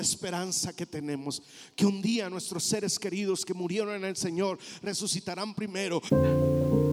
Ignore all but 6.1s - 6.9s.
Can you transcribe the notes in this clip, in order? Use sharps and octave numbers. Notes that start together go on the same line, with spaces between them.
F2 D3 C5
C5
C5
D3 A#4